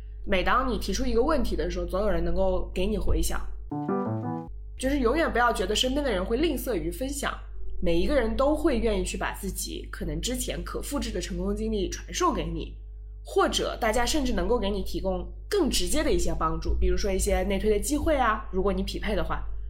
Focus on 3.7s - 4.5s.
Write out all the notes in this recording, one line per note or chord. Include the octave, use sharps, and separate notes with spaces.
D3
G3 B3
A2
E3 B3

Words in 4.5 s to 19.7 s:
就是永远不要觉得身边的人会吝啬于分享，每一个人都会愿意去把自己可能之前可复制的成功经历传授给你，或者大家甚至能够给你提供更直接的一些帮助，比如说一些内推的机会啊，如果你匹配的话，